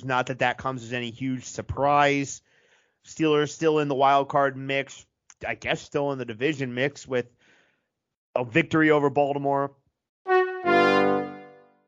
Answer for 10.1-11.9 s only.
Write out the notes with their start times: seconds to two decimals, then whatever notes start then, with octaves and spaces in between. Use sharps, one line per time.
10.28 F#4
10.65 G2 D3 G3 B3 F4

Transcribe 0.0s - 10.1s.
Not that that comes as any huge surprise. Steelers still in the wild card mix, I guess still in the division mix with a victory over Baltimore